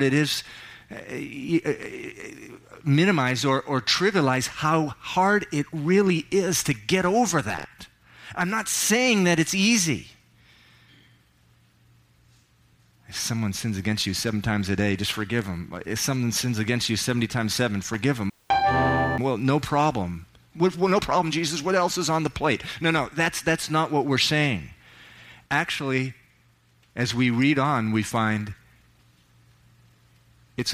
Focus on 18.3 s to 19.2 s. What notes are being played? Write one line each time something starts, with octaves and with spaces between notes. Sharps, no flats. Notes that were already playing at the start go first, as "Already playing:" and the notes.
G5
E2 C3 D5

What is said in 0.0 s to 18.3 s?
it is, minimize or, or trivialize how hard it really is to get over that. I'm not saying that it's easy. If someone sins against you seven times a day, just forgive them. If someone sins against you 70 times seven, forgive them.